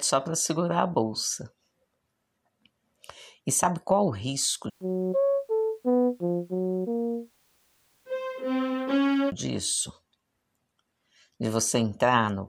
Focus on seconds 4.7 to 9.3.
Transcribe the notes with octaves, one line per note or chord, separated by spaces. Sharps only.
F#3
C#5
A4
B3
F3
F#3
A#3
C5
C4
C#4